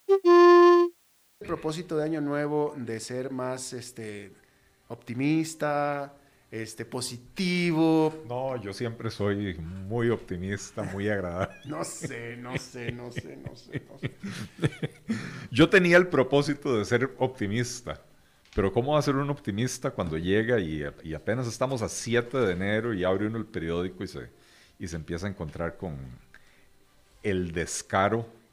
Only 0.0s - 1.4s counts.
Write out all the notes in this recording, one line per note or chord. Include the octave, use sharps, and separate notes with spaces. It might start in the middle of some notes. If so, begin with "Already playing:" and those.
G4
F4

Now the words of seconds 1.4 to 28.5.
propósito de año nuevo de ser más este, optimista, este, positivo? No, yo siempre soy muy optimista, muy agradable. no sé, no sé, no sé, no sé, no sé. yo tenía el propósito de ser optimista. Pero ¿cómo va a ser un optimista cuando llega y, y apenas estamos a 7 de enero y abre uno el periódico y se y se empieza a encontrar con el descaro,